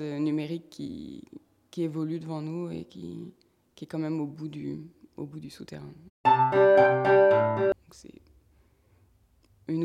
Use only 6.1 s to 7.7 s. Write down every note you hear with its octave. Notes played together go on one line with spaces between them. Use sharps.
C3 A5
G3 D4
C3 G5
G3 D4 G5
A2
G3